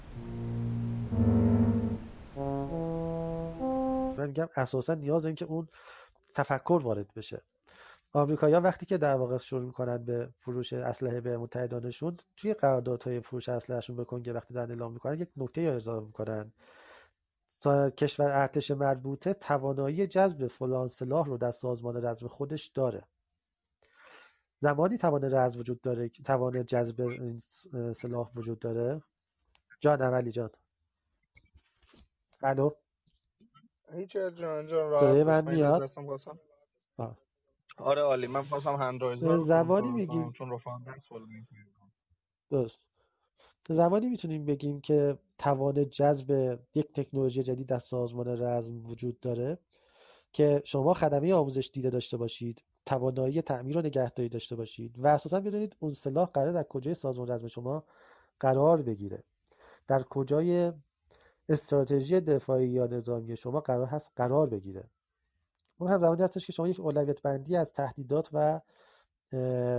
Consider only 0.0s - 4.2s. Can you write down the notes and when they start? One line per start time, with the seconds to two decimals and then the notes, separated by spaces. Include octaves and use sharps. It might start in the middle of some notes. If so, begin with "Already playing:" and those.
0.12 A#1 A#2
1.09 E2 G#2 F#3 A3 A#3
2.36 C#3
2.70 E3
3.60 C4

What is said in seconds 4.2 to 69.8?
من میگم اساسا نیاز این که اون تفکر وارد بشه. آمریکایی‌ها وقتی که در واقع شروع می‌کنن به فروش اسلحه به متحدانشون توی قراردادهای فروش اسلحهشون به کنگره وقتی دارن اعلام می‌کنن یک نکته اعلام می‌کنن. کشور ارتش مربوطه توانایی جذب فلان سلاح رو در سازمان رزم خودش داره. زمانی توان رزم وجود داره توان جذب این سلاح وجود داره؟ جان اولی جان. الو؟ هیچ جان جان صدای من میاد؟ آره عالی. من خواستم هندرایزر رو زمانی میگیم چون رفاقم درست. زمانی می‌تونیم بگیم که توان جذب یک تکنولوژی جدید در سازمان رزم وجود داره که شما خدمه آموزش دیده داشته باشید. توانایی تعمیر و نگهداری داشته باشید و اساسا بدونید اون سلاح قرار در کجای سازمان رزم شما قرار بگیره. در کجای استراتژی دفاعی یا نظامی شما قرار هست قرار بگیره. اون هم زمانی هستش که شما یک اولویت بندی از تهدیدات و